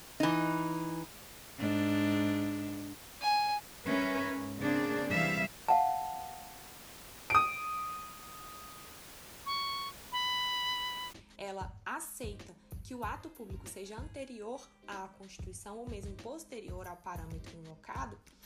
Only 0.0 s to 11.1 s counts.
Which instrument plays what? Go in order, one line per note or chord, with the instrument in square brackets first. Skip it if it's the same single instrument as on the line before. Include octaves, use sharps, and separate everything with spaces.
[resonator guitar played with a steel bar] E3 D#4
[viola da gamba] G#2 D4
[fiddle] G#5
[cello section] G3 C#4 A#4 B4 E5
G#2
C#3 A#3 C4 D4 G#4 D5
C3 E3 G3 E5 F5
[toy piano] F5 F#5 A5
[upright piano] D#6 D7
[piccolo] C#6
B5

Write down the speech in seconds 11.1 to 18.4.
ela aceita que o ato público seja anterior à Constituição ou mesmo posterior ao parâmetro invocado,